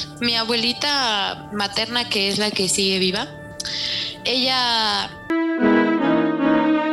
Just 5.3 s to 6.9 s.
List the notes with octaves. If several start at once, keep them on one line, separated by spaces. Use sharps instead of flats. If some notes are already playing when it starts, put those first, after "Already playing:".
Already playing: E4
D#3 G#3 B3 E4
E3 A#3 C#4 D#4
E3 A#3 C#4 D#4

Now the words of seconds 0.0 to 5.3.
Mi abuelita materna, que es la que sigue viva, ella,